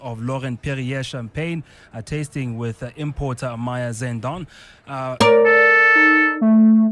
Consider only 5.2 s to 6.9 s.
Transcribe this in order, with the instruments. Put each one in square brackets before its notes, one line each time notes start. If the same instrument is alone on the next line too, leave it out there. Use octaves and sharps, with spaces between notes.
[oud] A#4 D5
[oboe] A4
[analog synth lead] D#4
A3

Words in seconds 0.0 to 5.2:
of Laurent Perrier Champagne, uh, tasting with uh, importer Maya Zeidan. Uh,